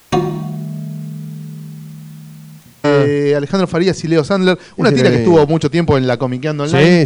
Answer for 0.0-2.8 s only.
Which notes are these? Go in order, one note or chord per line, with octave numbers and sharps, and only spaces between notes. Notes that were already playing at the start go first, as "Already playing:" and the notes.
D#3 F3 G3 A3 D#4 F#4